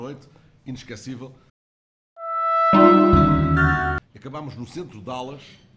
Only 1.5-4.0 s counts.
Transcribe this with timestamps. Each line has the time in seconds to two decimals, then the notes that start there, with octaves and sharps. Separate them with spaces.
2.19 E5
2.73 G3 D#4 F4
3.13 D#2 D3 C#4
3.57 F#4 F6 G6 A6